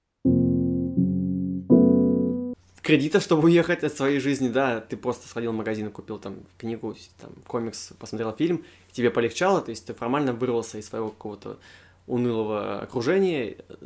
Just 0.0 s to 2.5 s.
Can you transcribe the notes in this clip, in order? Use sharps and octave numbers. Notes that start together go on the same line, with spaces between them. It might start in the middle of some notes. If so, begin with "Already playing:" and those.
F2 C3 F3 A#3 C4
F#2 C#3 F#3
F#2 C#3 F#3 A3 B3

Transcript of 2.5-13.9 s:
кредита, чтобы уехать от своей жизни, да, ты просто сходил в магазин, купил там книгу, там, комикс, посмотрел фильм, тебе полегчало, то есть ты формально вырвался из своего какого-то унылого окружения,